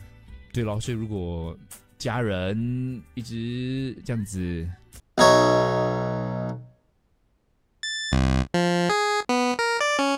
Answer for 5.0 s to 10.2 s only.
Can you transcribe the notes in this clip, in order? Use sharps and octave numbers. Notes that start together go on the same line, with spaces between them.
B1 D#4 C#5 E5
A6
C2
F3
G#4
B3
A#4
D5
C#4